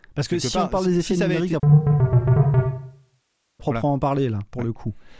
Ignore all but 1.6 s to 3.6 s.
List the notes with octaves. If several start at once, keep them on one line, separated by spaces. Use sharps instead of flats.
D3
D#3
D3
C3
B2
C3
D3
C#3
C3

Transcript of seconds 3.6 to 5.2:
proprement parler là, pour Ouais. le coup,